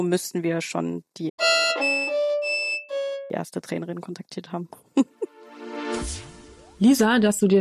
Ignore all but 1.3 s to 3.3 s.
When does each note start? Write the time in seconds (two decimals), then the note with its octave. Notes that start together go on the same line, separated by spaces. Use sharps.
1.40 E5 F6
1.78 C#4 E7
2.09 D5
2.44 E7
2.90 C#5